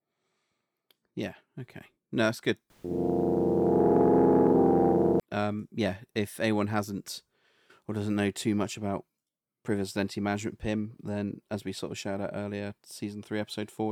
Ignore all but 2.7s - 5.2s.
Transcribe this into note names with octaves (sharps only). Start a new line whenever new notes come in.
F2 C3 E3 G3 A#3
G#4
G4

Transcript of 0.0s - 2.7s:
Yeah. Okay. No, that's good.